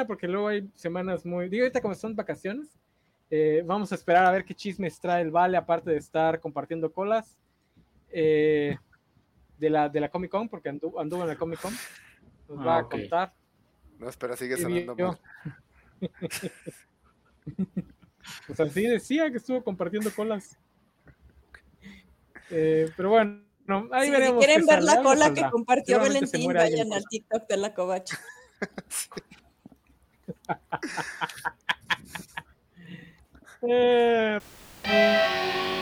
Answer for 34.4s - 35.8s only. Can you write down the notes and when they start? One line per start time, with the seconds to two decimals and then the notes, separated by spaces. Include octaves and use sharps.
34.85 F#2 G#3 E5 G5
35.20 F#4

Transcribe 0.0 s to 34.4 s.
porque luego hay semanas muy. Digo, ahorita como son vacaciones, eh, vamos a esperar a ver qué chismes trae el Vale, aparte de estar compartiendo colas. Eh, de la, de la Comic Con, porque anduvo, en la Comic Con. Nos va a ah, contar. No, espera, sigue sonando mal. pues así decía que estuvo compartiendo colas. Eh, pero bueno, ahí veremos. Si quieren ver la cola que compartió Valentín, vayan al TikTok de la Covacha. eh,